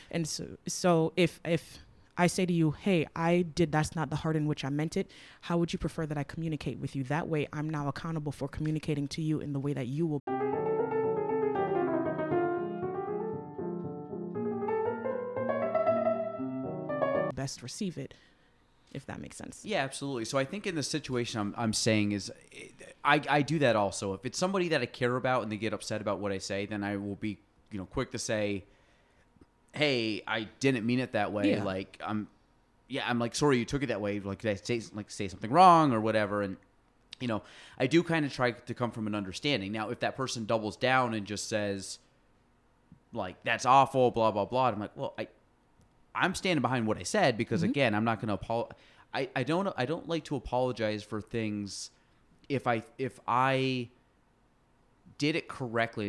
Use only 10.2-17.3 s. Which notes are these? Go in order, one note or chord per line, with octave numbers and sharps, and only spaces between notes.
C3 G4
G#4
D#3 F#3 A4
A4
C3 A#4
A4
D#3 F#3 A4
G#4
C3 A4
G#4
D#3 F#3 G4
G4
F4
C3 F#4
E4
D#4
D#3 F#3 D#4
D#4
D3 F4
F3 G#3
D3 F#4
G4
F3 G#3 G#4
A4
D3
F3 G#3
D3
F3 G#3
A#2 G#4
G#4
G4
G3 G#4
A4
A#2 A#4
C5
G3 B4
A#2 C5
C#5
G3 E5
E5
A#2 E5
D#5
E5
G3
C3
D#3 F#3
C3 D5
C#5
D#3 F#3 D5